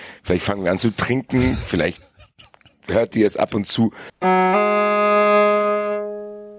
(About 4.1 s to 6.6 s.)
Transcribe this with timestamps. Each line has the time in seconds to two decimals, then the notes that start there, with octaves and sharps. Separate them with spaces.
4.23 F#3
4.54 G#3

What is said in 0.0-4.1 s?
Vielleicht fangen wir an zu trinken, vielleicht hört ihr es ab und zu,